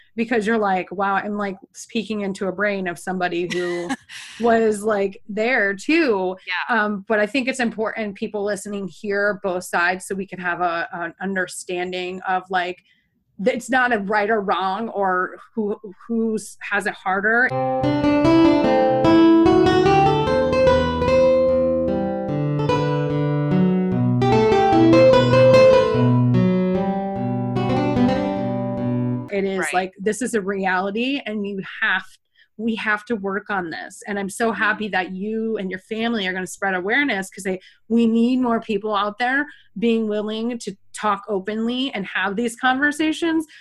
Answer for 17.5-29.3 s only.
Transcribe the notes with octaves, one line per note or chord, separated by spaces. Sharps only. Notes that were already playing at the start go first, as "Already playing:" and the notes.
Already playing: C3 C4
C3 D4
D4
C3 E4
D4
A3 C4
A3 E4
D2 F#4
F#4
D2 G4
A4
E2 C5
C5
E2 B4
B4
E2 C5
E2
G3
D3
A4
D3 B4
D3
F#3
B2
G4
A3 A4
G4
B2 E4
C5
B2 B4
C5
A3 C5
B4
B2
F#3
G3
B2
G3 F#4
C4
D4
G3 B3
C4
D4
B2
B2